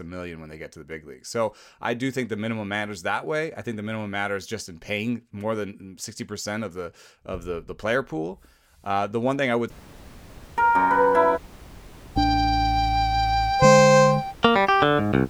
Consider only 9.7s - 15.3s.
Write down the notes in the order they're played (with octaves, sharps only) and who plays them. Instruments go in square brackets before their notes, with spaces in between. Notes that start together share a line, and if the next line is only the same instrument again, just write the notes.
[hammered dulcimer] A#4
F#2
B4
E4
[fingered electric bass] A1 D4 [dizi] G5
[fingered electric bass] D3 G#3 [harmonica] C5
[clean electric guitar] A#3
G3
G4
D3
G#2
C2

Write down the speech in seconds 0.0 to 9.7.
million when they get to the big league. So I do think the minimum matters that way. I think the minimum matters just in paying more than 60% of the of the, the player pool. Uh, the one thing I would